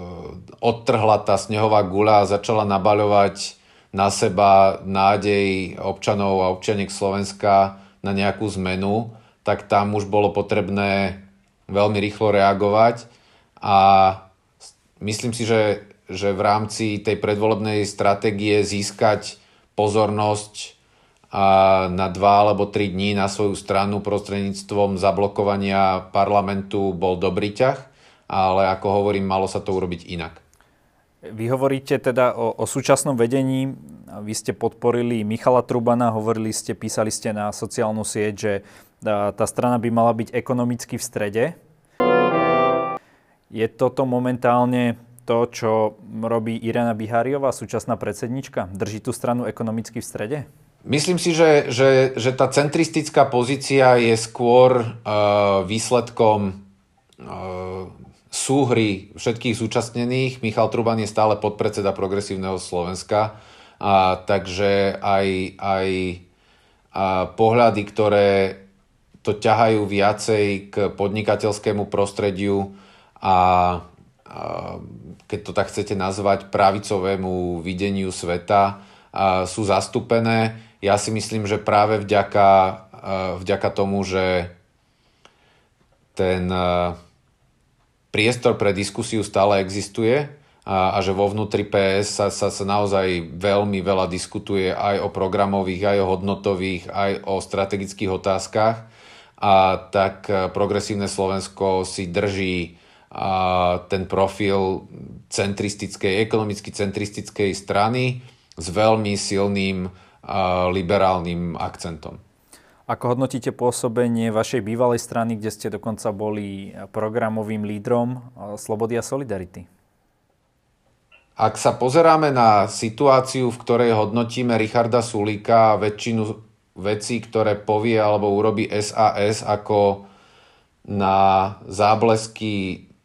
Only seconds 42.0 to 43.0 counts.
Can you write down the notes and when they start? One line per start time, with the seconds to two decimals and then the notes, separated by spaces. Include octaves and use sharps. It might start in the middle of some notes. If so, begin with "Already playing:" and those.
Already playing: F2 D3 F#3 B3 F4
42.28 E2 C3 E3 G4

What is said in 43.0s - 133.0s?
Je toto momentálne to, čo robí Irena Biháriová, súčasná predsednička? Drží tú stranu ekonomicky v strede? Myslím si, že, že, že tá centristická pozícia je skôr uh, výsledkom uh, súhry všetkých zúčastnených. Michal Truban je stále podpredseda Progresívneho Slovenska, a, takže aj, aj a pohľady, ktoré to ťahajú viacej k podnikateľskému prostrediu a, a keď to tak chcete nazvať, pravicovému videniu sveta sú zastúpené. Ja si myslím, že práve vďaka, vďaka tomu, že ten priestor pre diskusiu stále existuje a, a že vo vnútri PS sa, sa, sa naozaj veľmi veľa diskutuje aj o programových, aj o hodnotových, aj o strategických otázkach. A tak progresívne Slovensko si drží a ten profil centristickej, ekonomicky centristickej strany s veľmi silným liberálnym akcentom. Ako hodnotíte pôsobenie vašej bývalej strany, kde ste dokonca boli programovým lídrom Slobody a Solidarity? Ak sa pozeráme na situáciu, v ktorej hodnotíme Richarda Sulíka a väčšinu vecí, ktoré povie alebo urobí SAS ako na záblesky